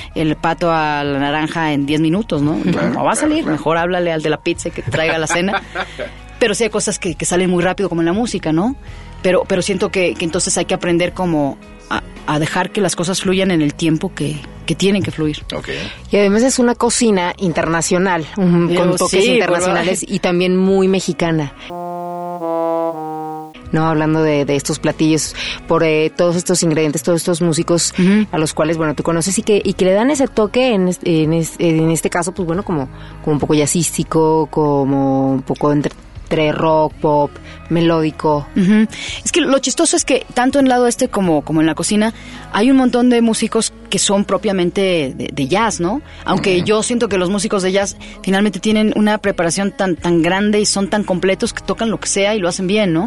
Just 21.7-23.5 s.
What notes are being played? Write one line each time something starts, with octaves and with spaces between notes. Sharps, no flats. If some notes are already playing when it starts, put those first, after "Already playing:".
Already playing: F3
E3
D#3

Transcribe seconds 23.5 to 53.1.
¿no? Hablando de, de estos platillos, por eh, todos estos ingredientes, todos estos músicos a los cuales, bueno, tú conoces y que, y que le dan ese toque, en, en, en este caso, pues bueno, como, como un poco jazzístico, como un poco entre, entre rock, pop, melódico. Es que lo chistoso es que tanto en el lado este como, como en la cocina hay un montón de músicos que son propiamente de, de jazz, ¿no? Aunque yo siento que los músicos de jazz finalmente tienen una preparación tan, tan grande y son tan completos que tocan lo que sea y lo hacen bien, ¿no?